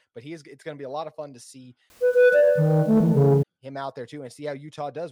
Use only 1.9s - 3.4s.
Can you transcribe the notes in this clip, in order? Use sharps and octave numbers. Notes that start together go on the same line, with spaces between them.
B4
B4
D5
D#3
A3
E3
C#3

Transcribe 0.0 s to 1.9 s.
But he is it's going to be a lot of fun to see